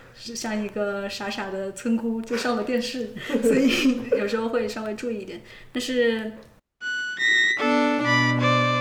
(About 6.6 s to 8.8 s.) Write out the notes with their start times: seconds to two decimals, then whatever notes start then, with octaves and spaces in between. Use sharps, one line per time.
6.83 F#6
7.19 A#6 B6
7.59 B3 D4 A4
8.04 B2 D5 B5
8.41 C5 D5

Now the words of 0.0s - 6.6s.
是像一个傻傻的村姑就上了电视，所以有时候会稍微注意一点。但是